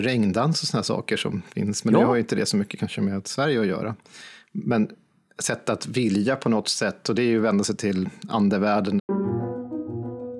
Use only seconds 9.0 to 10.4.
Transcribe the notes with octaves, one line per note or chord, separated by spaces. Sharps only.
G3
A#2
B3
B3
D#4
A#2
B3
B3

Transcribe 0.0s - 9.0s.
regndans och sådana saker som finns. Men ja. det har ju inte det så mycket kanske med Sverige att göra. Men sätt att vilja på något sätt, och det är ju att vända sig till andevärlden